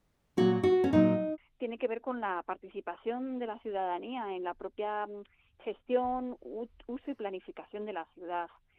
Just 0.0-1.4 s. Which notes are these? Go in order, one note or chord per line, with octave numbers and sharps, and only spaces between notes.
A#2 F#3 F#4
F#4
C#4
A#2 F#3 D#4